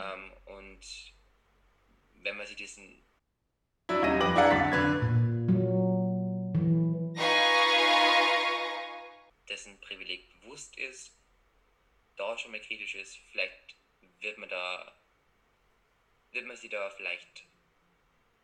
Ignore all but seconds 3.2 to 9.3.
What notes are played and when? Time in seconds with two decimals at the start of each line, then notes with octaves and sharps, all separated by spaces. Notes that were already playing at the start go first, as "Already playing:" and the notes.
3.89 F#3 D4 E4
4.02 D#1 C#4 D#4 E6 A#6 D#7
4.20 F2 B4 G5 D6 A#6 F#7
4.36 D4 E4 G#4 F5 F#5 A#5
4.51 B1 D3 A6 B6
4.72 D3 B4 G#6
5.02 A#2
5.49 F#3
6.55 E3
7.17 D#4 F4 B4 G#5 C#6 A#6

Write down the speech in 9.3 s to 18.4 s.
dessen Privileg bewusst ist, da schon mal kritisch ist, vielleicht wird man da, wird man sie da vielleicht